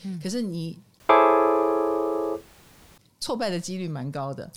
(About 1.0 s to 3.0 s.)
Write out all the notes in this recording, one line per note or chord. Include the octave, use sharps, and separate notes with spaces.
E4 G#4 A4 C5 C#5 D6